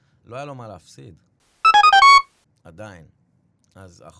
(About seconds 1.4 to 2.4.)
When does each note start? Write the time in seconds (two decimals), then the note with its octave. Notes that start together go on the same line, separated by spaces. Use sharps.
1.65 E6
1.74 G#5
1.83 D#6
1.93 G5
2.02 C#6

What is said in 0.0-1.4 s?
לא היה לו מה להפסיד,